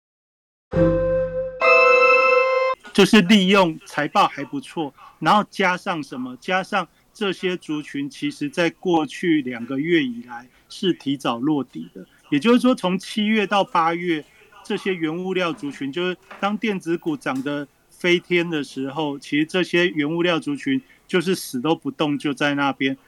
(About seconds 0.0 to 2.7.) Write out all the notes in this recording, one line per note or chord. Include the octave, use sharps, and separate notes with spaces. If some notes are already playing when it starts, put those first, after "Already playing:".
G1 E3 C5
B4 C5 E5 C6 D#6 E6